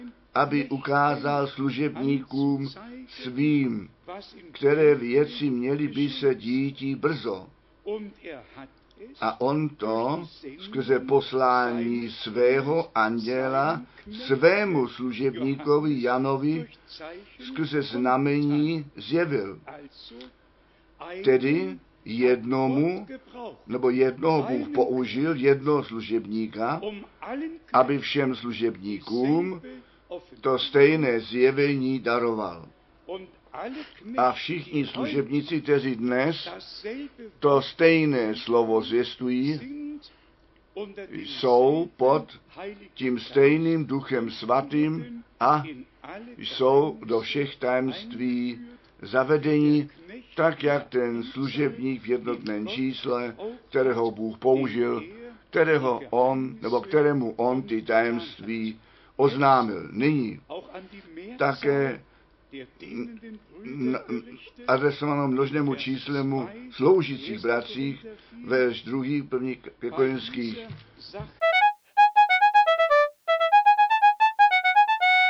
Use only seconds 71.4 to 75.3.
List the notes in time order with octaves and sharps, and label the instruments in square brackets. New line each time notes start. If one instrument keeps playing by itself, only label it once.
[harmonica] E5
F#5
G#5
G#5
G#5
F#5
G#5
G#5
E5
E5
D5
E5
E5
G#5
G#5
G#5
A5
G#5
A5
G#5
F#5
F#5
G#5
A5
F#5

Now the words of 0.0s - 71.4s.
aby ukázal služebníkům svým, které věci měly by se dítí brzo. A on to skrze poslání svého anděla svému služebníkovi Janovi skrze znamení zjevil. Tedy jednomu, nebo jednoho Bůh použil, jednoho služebníka, aby všem služebníkům to stejné zjevení daroval. A všichni služebníci, kteří dnes to stejné slovo zvěstují, jsou pod tím stejným duchem svatým a jsou do všech tajemství zavedení, tak jak ten služebník v jednotném čísle, kterého Bůh použil, kterého on, nebo kterému on ty tajemství oznámil. Nyní také adresovanou množnému číslemu sloužících bratřích, verš druhý, první ke Korinských e,